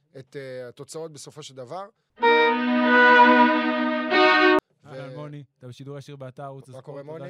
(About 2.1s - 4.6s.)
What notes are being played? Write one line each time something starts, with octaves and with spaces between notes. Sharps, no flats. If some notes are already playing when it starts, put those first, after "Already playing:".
B3 D#4 A#4
B4
D#4 F#4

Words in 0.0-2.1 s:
את אה, התוצאות בסופו של דבר.